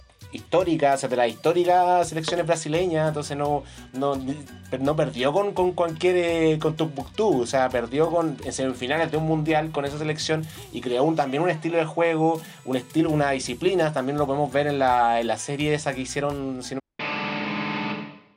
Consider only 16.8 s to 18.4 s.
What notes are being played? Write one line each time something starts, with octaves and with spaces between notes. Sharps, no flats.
G#2 D3